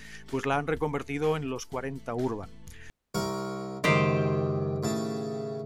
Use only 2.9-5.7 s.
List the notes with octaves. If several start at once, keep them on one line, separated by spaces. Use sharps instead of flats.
C2 A#4 C#6
C#2 F#2 D#3 G4 C5
A2 C#3 A5